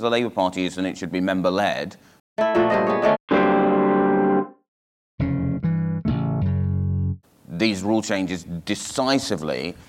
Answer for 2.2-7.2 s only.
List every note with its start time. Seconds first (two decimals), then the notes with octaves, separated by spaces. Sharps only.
2.38 A3 E4
2.55 A#2 F3 A3 F#4
2.70 G2 C5 D#5
2.87 B3 G#4 C#5
3.02 D3 D#3 A3 C#4
3.31 D3 F#3 G3 A#3 C4
5.19 F1 E2 C#3 C#4
5.63 G2 E3
6.05 A1 A2 C#3 A3
6.41 F#2 C#3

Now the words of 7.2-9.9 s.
these rule changes decisively,